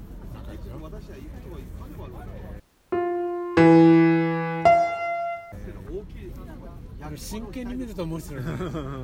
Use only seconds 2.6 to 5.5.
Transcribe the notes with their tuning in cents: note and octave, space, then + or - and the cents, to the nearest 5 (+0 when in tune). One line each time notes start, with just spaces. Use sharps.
F4 +5
E3 +0
F5 -35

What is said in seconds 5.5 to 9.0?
大きいあれ真剣に見ると面白い